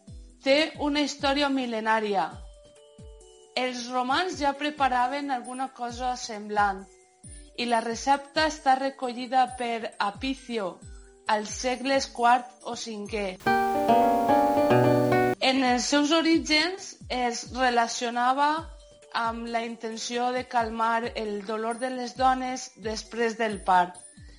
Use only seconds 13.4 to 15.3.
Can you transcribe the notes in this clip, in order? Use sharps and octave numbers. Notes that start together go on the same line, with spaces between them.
A#3 G4
D4
A#3 B3
C#4
C#4 D4
D4
B2
D4
F#4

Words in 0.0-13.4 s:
té una història mil·lenària. Els romans ja preparaven alguna cosa semblant i la recepta està recollida per Apicio als segles IV o V.